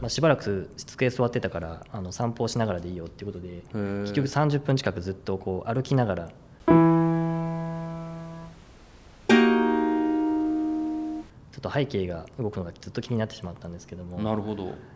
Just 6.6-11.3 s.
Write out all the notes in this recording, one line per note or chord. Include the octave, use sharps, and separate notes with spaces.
E3 E4
A#3 D#4 F#4 G4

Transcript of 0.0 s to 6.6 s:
まあ、しばらく机座ってたからあの散歩をしながらでいいよっていうことでー。結局30分近くずっとこう歩きながらちょ